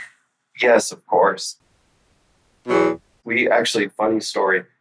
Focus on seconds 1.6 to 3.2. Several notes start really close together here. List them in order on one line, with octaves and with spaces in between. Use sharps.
B2 F#3 E2